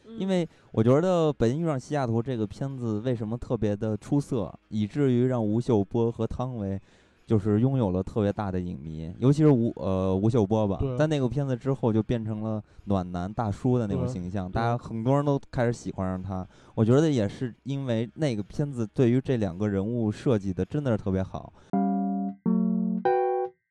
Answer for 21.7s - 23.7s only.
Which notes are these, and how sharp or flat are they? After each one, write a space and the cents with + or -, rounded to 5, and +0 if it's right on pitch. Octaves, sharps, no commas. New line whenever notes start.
G3 +0 C#4 +0 F5 +15
F#3 +0 A3 +40
F#4 +0 B4 +0 G5 +5